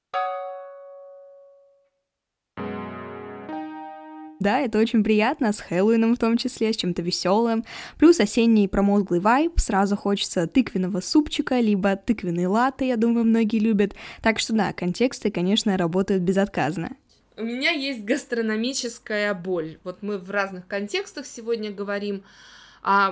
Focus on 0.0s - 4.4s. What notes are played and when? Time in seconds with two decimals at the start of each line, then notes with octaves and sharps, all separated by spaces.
0.14 C#5 F#5 D#6 E6
2.57 F#2 B2 G#3
3.49 D#4 G5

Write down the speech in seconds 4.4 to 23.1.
да, это очень приятно, с Хэллоуином в том числе, с чем-то веселым. Плюс осенний промозглый вайб, сразу хочется тыквенного супчика, либо тыквенный латте, я думаю, думаю, многие любят. Так что да, контексты, конечно, работают безотказно. У меня есть гастрономическая боль. Вот мы в разных контекстах сегодня говорим. А